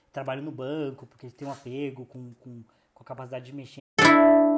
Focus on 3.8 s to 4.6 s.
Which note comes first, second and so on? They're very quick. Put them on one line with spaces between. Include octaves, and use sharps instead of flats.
A4 D4 E4